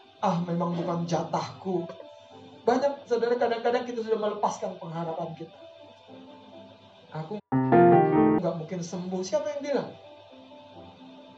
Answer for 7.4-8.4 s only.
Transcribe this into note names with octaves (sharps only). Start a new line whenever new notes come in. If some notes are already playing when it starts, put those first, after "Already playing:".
C3
F3 A#3 F4
D#3 G4
A3 D#4